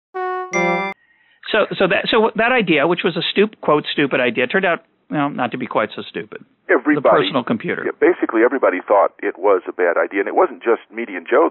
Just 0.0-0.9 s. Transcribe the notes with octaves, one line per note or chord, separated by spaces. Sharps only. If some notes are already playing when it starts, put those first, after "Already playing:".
F#4
F3 G3 D6 C7